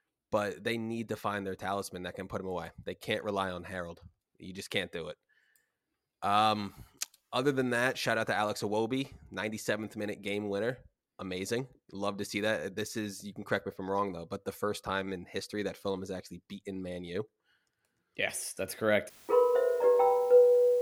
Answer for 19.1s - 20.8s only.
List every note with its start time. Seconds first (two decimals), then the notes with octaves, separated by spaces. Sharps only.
19.29 F4 G#4 A#4 B4 B5 C6
19.55 C5 E5
19.80 G4 B4 D5 A#5
19.99 G5 A#5 B5 E6
20.31 B4